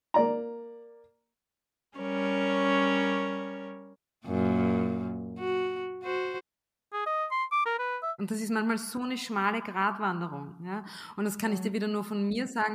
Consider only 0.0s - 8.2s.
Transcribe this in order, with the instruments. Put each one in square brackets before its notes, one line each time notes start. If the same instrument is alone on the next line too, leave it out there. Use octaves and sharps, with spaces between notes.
[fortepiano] A#3 D5 A#5
[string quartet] G3 C#4 A#4 C#5
[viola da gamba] F#2 A#2 A#3
F#4
F#4 C5
[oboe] G#4
D#5
C6
D6
A#4
B4
E5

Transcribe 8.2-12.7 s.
Und das ist manchmal so eine schmale Gratwanderung. Ja? Und das kann ich dir wieder nur von mir sagen.